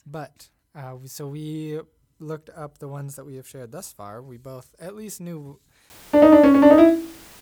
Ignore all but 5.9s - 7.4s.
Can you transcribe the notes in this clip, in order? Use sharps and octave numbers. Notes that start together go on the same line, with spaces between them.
D4
D#4
D4
C#4
C#4
D4
D#4
E4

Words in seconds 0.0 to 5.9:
But uh, we, so we looked up the ones that we have shared thus far. We both at least knew